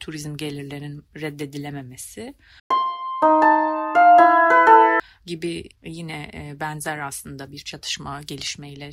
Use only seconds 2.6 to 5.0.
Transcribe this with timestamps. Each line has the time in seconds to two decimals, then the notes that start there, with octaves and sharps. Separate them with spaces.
2.70 C6
3.22 D#4
3.42 A5
3.95 F5
4.18 E4
4.50 B4
4.67 A4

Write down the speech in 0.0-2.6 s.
turizm gelirlerinin reddedilememesi